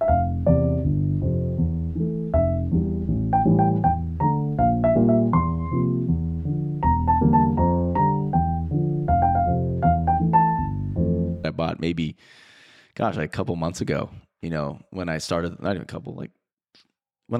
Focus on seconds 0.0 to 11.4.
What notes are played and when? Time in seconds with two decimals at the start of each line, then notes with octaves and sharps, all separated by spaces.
0.01 E5
0.08 F1 F5
0.46 E2 C3 D5
0.84 G1
1.22 F2 C3
1.58 E2
1.95 E3 A3
2.33 F1 E5
2.71 E2 E3 G3
3.08 A1
3.33 G5
3.45 A2 E3 G3
3.59 G5
3.83 E2 G5
4.20 D3 A3 A#5
4.58 A#1 F5
4.84 E5
4.95 A#2 G3 A#3
5.09 E5
5.33 E2 C6
5.71 C3 F3 A#3
6.08 E2
6.45 D3 F3
6.83 E1 A#5
7.08 A5
7.21 E2 D3 G3 A#3
7.33 A5
7.57 F2 A#5
7.95 D3 G3 A#5
8.33 E2 G5
8.71 D3 F3
9.08 F1 F5
9.22 G5
9.35 F5
9.46 F2 C3
9.82 E2 F5
10.07 G5
10.20 E3 A3
10.33 A5
10.58 G1
10.96 F2 E3 A3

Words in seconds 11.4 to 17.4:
I bought. Maybe, gosh, like a couple months ago. You know, when I started, not even a couple, like when